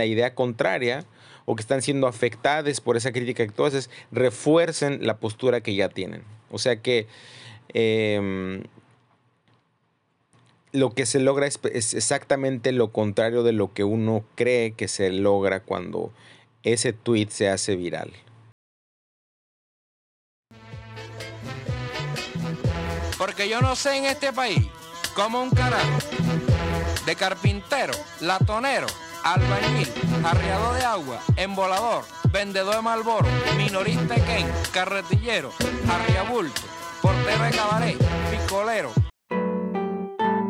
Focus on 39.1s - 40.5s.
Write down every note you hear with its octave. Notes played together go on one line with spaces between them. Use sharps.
G2 F#3 A3 B4
G4
A2 G3 A4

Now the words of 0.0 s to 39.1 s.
la idea contraria o que están siendo afectadas por esa crítica que tú haces, refuercen la postura que ya tienen. O sea que em, lo que se logra es, es, exactamente lo contrario de lo que uno cree que se logra cuando ese tweet se hace viral. Porque yo no sé en este país como un carajo. De carpintero, latonero, albañil, arriado de agua, embolador, vendedor de malboro, minorista Ken, carretillero, arriabulto, portero de cabaret, picolero,